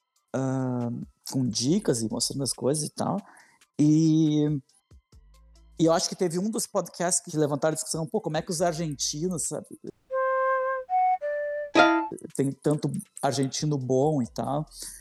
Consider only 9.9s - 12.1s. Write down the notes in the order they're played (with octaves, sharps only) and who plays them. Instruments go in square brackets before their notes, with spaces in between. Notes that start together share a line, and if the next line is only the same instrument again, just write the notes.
[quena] C5
F#5
D5
[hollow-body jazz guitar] E4 D#5 F5 [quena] A5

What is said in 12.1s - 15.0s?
tem tanto argentino bom e tal.